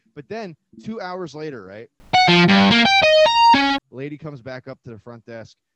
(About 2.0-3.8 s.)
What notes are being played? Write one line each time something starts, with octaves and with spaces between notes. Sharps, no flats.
F#5
F3
G2
A#3
G5
D#5
A#5
C#4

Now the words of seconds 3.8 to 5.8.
Lady comes back up to the front desk